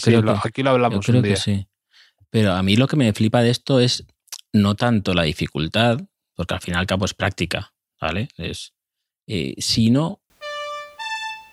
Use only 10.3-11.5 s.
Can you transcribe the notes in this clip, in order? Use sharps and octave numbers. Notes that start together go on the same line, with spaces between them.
D5
A5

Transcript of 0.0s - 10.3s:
sí, lo- que- aquí lo Yo hablamos creo un que día. sí. Pero a mí lo que me flipa de esto es no tanto la dificultad, porque al final al cabo es práctica, ¿vale? Es, eh, sino